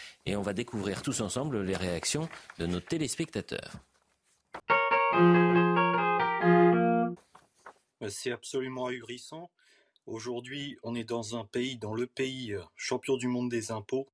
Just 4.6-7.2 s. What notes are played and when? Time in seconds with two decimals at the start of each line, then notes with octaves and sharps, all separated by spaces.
4.70 A#4 C#5
4.91 A#4 C#5
5.12 F3 G#4 C5
5.34 G#4 C5
5.55 G#4 C5
5.76 A#4 C#5
5.94 A#4
5.98 G#4 C5
6.19 G4 A#4
6.41 F3 F4 G#4
6.73 A#3